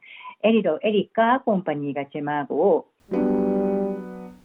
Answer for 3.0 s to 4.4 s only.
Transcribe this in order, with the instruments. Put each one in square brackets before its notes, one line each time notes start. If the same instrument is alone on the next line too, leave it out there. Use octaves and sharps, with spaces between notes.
[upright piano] F#3 B3 D4 [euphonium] G3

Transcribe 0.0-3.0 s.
အဲ့ဒီတော့အဲ့ဒီကားကုမ္ပဏီကကျမကို